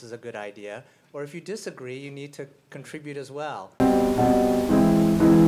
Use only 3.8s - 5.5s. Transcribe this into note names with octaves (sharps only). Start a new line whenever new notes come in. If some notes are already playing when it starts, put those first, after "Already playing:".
Already playing: B2 G3 C4
B2 G3 C4
E3 G#3 C4 E4
E3 G#3 C4 E4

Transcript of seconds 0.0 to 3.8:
is a good idea, or if you disagree, you need to contribute as well.